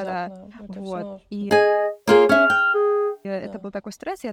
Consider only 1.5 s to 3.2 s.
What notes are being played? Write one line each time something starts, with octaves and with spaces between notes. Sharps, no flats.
G#4 D#5 G#5
A#3 F4 G#4 C#5
C#4 E5 F6
G5
G#4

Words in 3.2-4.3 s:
да. это был такой стресс, я